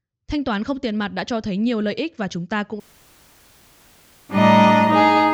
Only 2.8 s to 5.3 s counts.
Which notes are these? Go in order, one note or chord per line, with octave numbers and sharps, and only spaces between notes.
A2 G3 D4 D#5 A#5
D#4 G#4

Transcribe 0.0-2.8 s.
Thanh toán không tiền mặt đã cho thấy nhiều lợi ích và chúng ta cũng